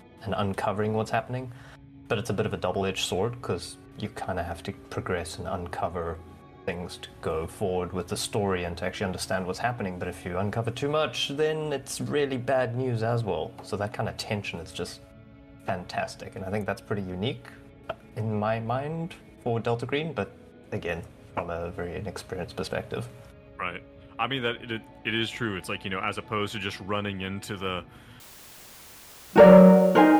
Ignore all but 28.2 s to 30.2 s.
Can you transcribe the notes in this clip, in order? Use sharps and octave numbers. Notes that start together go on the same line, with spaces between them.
F#3 F#4 A#4 D5
D#4 A#4 C5 G#5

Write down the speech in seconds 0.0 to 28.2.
and uncovering what's happening. But it's a bit of a double-edged sword because you kind of have to progress and uncover things to go forward with the story and to actually understand what's happening. But if you uncover too much, then it's really bad news as well. So that kind of tension is just fantastic, and I think that's pretty unique in my mind for Delta Green. But again, from a very inexperienced perspective. Right. I mean that it, it is true. It's like you know, as opposed to just running into the